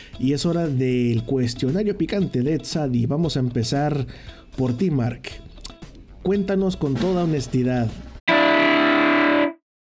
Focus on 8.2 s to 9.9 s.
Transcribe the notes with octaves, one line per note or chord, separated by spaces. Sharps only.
D4 E4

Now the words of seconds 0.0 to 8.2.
Y es hora del cuestionario picante de Tzadi. Vamos a empezar por ti, Mark. Cuéntanos con toda honestidad.